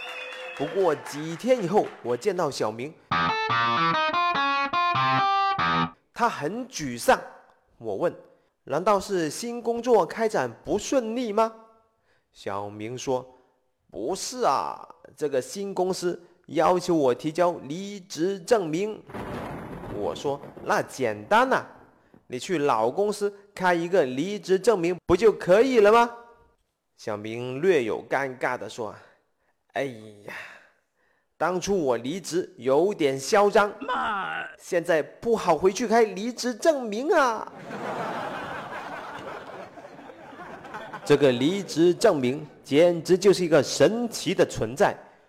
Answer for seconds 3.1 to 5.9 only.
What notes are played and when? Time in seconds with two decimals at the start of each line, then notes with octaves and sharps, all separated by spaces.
3.12 E2
3.29 A4
3.50 A#2
3.77 E3
3.94 D#4
4.14 F4
4.36 C#4
4.73 F4
4.95 C3
5.19 G4
5.59 E2